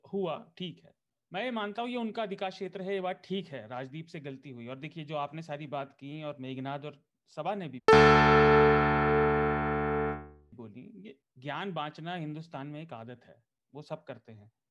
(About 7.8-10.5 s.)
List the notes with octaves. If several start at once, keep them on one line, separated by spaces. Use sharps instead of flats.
D2 A4